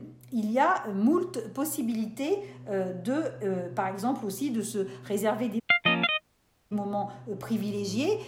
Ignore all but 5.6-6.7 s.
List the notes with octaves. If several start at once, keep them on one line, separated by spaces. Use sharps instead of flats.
F5
F3 A#3 C#4 D#5
F5
D#5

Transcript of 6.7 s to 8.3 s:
moments privilégiés.